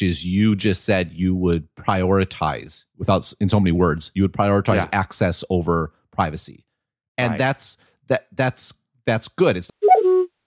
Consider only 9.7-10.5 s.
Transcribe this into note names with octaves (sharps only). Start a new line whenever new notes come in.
G#4
F#5
A4
F#4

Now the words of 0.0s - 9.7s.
is you just said you would prioritize without in so many words, you would prioritize yeah. access over privacy, and right. that's that that's that's good. It's